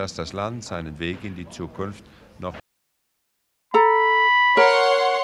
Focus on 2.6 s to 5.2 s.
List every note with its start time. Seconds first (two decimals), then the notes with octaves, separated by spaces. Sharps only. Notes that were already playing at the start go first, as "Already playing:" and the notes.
3.74 A4 A#5 B5
4.57 A#4 C#5 F#5 C6